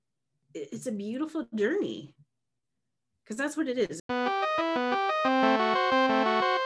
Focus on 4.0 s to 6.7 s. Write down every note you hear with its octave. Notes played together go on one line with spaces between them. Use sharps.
B3
G4
D#5
E4
B3
G4
D#5
C4
A3
F#4
C5
C4
A3
F#4
C5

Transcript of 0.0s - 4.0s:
It's a beautiful journey. Because that's what it is.